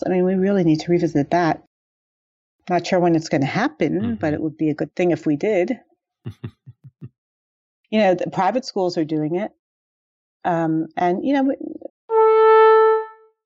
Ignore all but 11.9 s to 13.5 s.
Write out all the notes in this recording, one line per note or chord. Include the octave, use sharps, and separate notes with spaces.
A4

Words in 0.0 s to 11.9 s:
I mean, we really need to revisit that. Not sure when it's going to happen, mm-hmm. but it would be a good thing if we did. you know, the private schools are doing it. Um, and, you know, we,